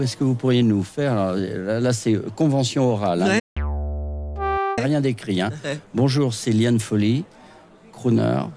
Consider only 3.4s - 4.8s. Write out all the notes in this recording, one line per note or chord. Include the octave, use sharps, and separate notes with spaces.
D2
G4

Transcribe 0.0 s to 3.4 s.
Est-ce que vous pourriez nous faire, alors, là, là, c'est convention orale, hein, il n'y